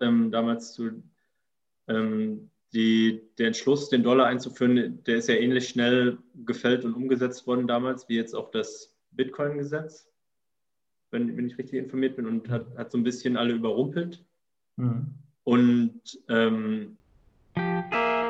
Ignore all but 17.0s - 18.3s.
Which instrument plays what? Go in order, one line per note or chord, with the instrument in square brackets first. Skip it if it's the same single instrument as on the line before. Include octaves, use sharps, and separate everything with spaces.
[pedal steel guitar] F3 G4
[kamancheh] A#3 [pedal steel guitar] G#4 E5